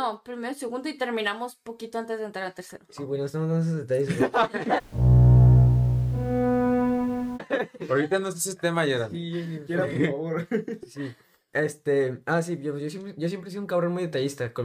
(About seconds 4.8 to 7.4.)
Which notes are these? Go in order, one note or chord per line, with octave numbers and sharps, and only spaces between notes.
B1
B3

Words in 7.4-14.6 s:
Ahorita no es ese tema, Gerard. Sí, sí, sí. Quiera, por favor. Sí. Este, ah, sí, yo, yo siempre, yo siempre he sido un cabrón muy detallista con